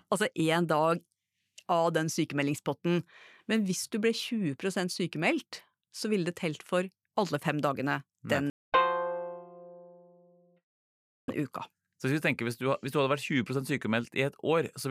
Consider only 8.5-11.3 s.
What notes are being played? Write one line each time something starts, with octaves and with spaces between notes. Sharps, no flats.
F3 F#4 C5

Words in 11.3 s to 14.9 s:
Nettopp. uka. Så hvis, tenker, hvis, du, hvis du hadde vært 20% sykemeldt i et år, så